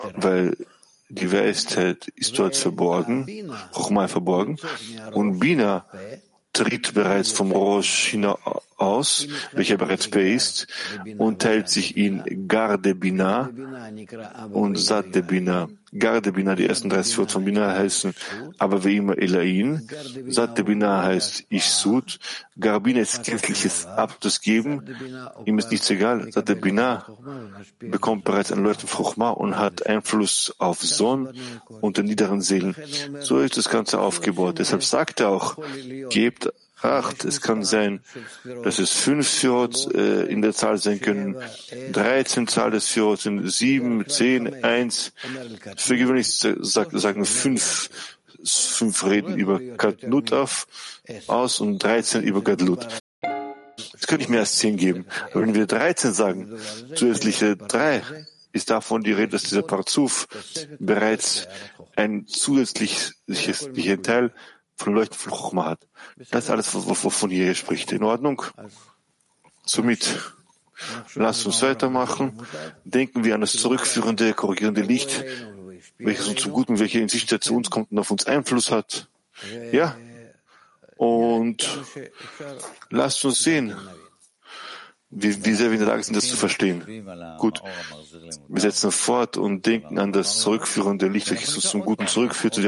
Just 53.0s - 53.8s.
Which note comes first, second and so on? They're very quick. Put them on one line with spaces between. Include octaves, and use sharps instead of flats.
F5 D4 G#4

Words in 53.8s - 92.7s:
Das könnte ich mehr als zehn geben. Aber wenn wir 13 sagen, zusätzliche drei, ist davon die Rede, dass dieser Parzuf bereits ein zusätzliches Teil von Leuchten von Chochma hat. Das ist alles, wovon hier spricht. In Ordnung? Somit, lasst uns weitermachen. Denken wir an das zurückführende, korrigierende Licht, welches uns zum Guten, welche in Sicht zu uns kommt und auf uns Einfluss hat. Ja? Und lasst uns sehen, wie, wie sehr wir in der Lage sind, das zu verstehen. Gut, wir setzen fort und denken an das zurückführende Licht, welches uns zum Guten zurückführt, wie